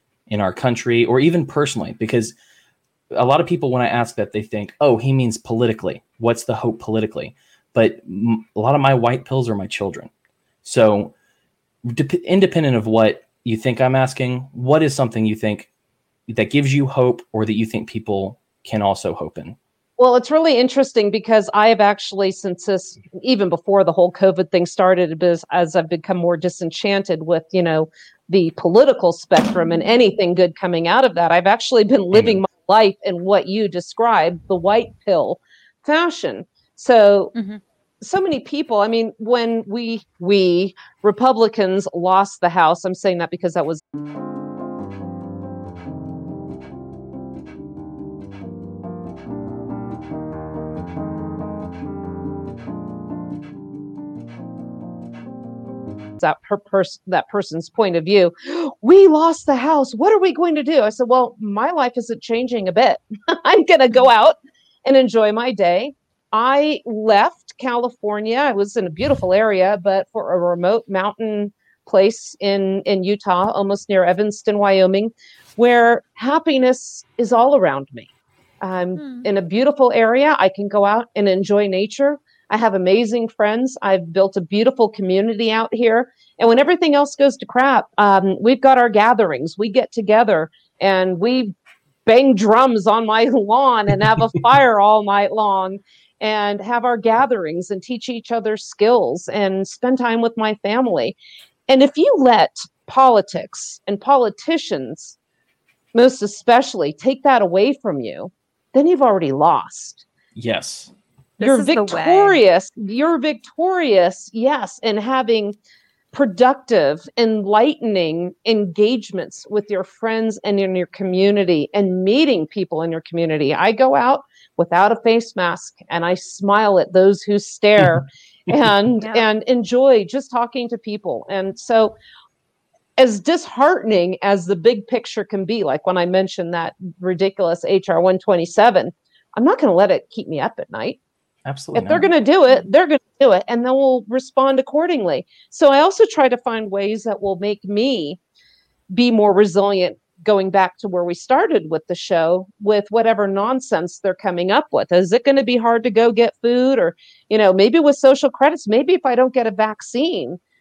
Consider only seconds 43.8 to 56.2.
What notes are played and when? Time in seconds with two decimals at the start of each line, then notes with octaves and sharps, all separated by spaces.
43.94 D3
44.15 G#3 C4 F4
44.36 D3
44.57 G#3 C4 F4
44.79 G2
45.00 F3 C4
45.21 G2
45.43 F3 C4
45.64 F2
45.86 C3 D#3 G3
46.07 F2
46.28 C3 D#3 G3
46.49 C2
46.70 C3 G3 C4 F4
46.92 C2
47.13 C3 G3 C4 F4
47.35 D#2
47.56 D3 G3
47.77 D#2
47.98 D3 G3
48.20 G2
48.41 F3 A#3
48.62 G2
48.83 F3 A#3
49.05 C2
49.26 A#2 G3 D4
49.47 C2
49.69 A#2 G3 D4
49.90 D#2
50.11 D#3 A#3 D#4
50.32 D#2
50.54 D#3 A#3 D#4
50.75 F2
50.96 D#3 G#3 D#4
51.18 F2
51.39 D#3 G#3 D#4
51.61 F2
51.82 D3 G3
52.03 F2
52.24 D3 G3
52.46 A#2
52.67 F3 G#3 D4 F4
52.88 A#2
53.10 F3 G#3 D4 F4
53.31 D3
53.52 G3 D4
53.73 D3
53.95 G3 D4
54.15 A#2
54.37 F3 C4 D#4
54.59 A#2
54.80 F3 C4 D#4
55.01 A#2
55.23 G3 C4
55.44 A#2
55.65 G3 C4
55.86 G#2